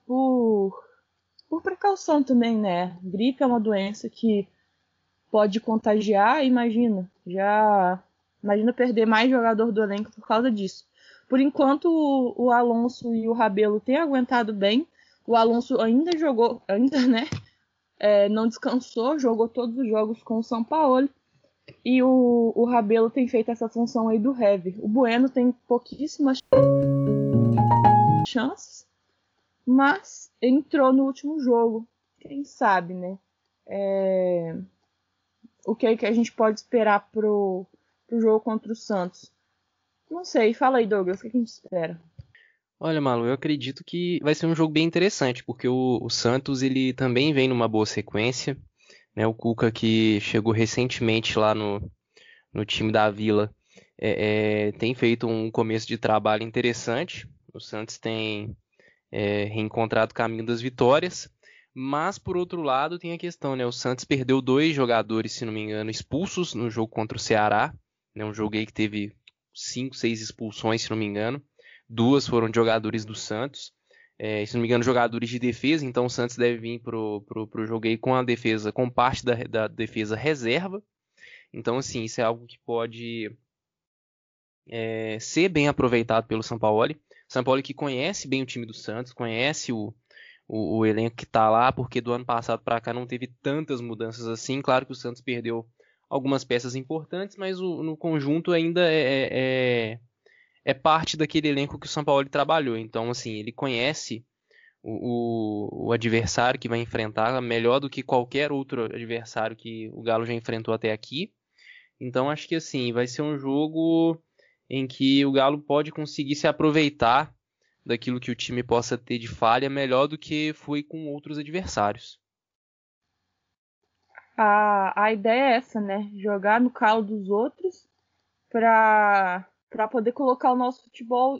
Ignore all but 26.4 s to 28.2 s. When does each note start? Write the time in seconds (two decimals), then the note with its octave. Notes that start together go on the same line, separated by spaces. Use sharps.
26.53 C5
26.56 C#3 C#5
26.82 C#3
27.07 G#3
27.33 A#2
27.57 A#2 G#5
27.71 A#5
27.83 G#3 G#5
28.07 D#3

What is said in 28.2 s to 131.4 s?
chances, mas entrou no último jogo. Quem sabe, né? É... O que, é que a gente pode esperar pro, pro jogo contra o Santos? Não sei, fala aí, Douglas, o que, que a gente espera? Olha, Malu, eu acredito que vai ser um jogo bem interessante, porque o, o Santos ele também vem numa boa sequência. Né? O Cuca que chegou recentemente lá no, no time da Vila é, é, tem feito um começo de trabalho interessante. O Santos tem é, reencontrado o caminho das vitórias. Mas, por outro lado, tem a questão, né? O Santos perdeu dois jogadores, se não me engano, expulsos no jogo contra o Ceará. Né? Um jogo aí que teve cinco, seis expulsões, se não me engano. Duas foram de jogadores do Santos. É, se não me engano, jogadores de defesa. Então o Santos deve vir pro, pro jogo aí com a defesa, com parte da, da defesa reserva. Então, assim, isso é algo que pode é, ser bem aproveitado pelo São Paulo. São Paulo que conhece bem o time do Santos, conhece o, o, o elenco que está lá, porque do ano passado para cá não teve tantas mudanças assim. Claro que o Santos perdeu algumas peças importantes, mas o, no conjunto ainda é, é, é parte daquele elenco que o São Paulo trabalhou. Então, assim, ele conhece o, o, o, adversário que vai enfrentar melhor do que qualquer outro adversário que o Galo já enfrentou até aqui. Então, acho que assim, vai ser um jogo em que o Galo pode conseguir se aproveitar daquilo que o time possa ter de falha melhor do que foi com outros adversários. A, a ideia é essa, né? Jogar no calo dos outros para para poder colocar o nosso futebol